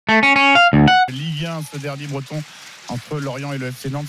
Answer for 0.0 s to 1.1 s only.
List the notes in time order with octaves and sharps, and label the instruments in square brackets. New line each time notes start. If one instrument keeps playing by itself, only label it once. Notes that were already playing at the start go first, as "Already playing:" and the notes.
[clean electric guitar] A3
C#4
C#4
F5
D2
F#5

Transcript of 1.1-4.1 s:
Ligue 1, ce derby breton entre Lorient et le FC Nantes.